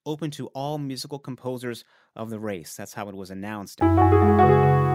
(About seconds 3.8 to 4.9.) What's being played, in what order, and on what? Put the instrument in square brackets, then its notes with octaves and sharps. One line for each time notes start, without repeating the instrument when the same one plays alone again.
[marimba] F#2 [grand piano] E4
[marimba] F#2 [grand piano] F#4
[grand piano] G#4
[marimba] G#3
[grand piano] G#4
[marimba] C#3 [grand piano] F#4
[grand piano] G#4
[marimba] C#3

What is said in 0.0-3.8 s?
open to all musical composers of the race. That's how it was announced.